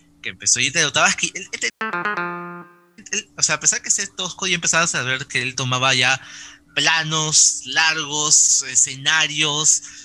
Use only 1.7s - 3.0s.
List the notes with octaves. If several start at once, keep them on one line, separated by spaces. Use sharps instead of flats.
A3
F3
G#3
F3